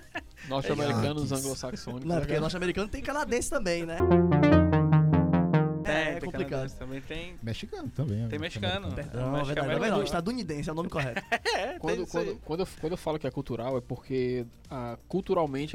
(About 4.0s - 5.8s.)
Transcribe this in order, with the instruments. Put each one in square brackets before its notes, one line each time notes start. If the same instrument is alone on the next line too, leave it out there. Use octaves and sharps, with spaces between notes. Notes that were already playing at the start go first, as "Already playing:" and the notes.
Already playing: [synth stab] F2 F4 F#4
F3
D3
D4
F2 D#4
D#3
D#3
F2
F2
D#3